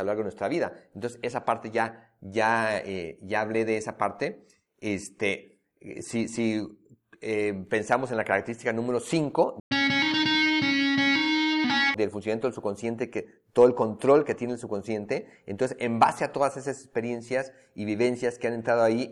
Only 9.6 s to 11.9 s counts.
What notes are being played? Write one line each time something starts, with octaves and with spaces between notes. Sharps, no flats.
C#4
C#4
D#4
D#4
D#4
C#4
C#4
D#4
B3
C#4